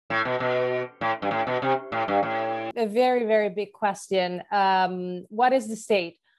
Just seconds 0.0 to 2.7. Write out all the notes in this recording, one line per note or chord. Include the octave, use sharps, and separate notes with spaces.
A2
B2
B2
A2
G2
A2
B2
C3
A2
G2
A2